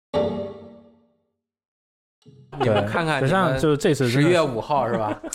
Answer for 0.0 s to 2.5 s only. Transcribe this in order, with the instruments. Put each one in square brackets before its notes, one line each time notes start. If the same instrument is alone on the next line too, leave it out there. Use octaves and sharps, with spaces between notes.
[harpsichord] E2 G2 E3 G3 A3 A#3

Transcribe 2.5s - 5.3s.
你们看看，就像就是这次十月五号是吧？